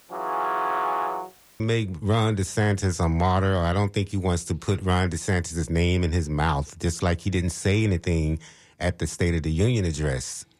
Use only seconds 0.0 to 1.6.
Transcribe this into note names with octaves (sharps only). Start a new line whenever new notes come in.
E3 F#3 C#4 F4 G#4